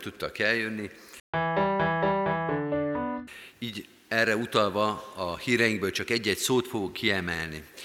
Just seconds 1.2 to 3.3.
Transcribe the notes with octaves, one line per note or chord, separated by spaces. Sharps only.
E3
G3
E3
G3
E3
D3
D4
B3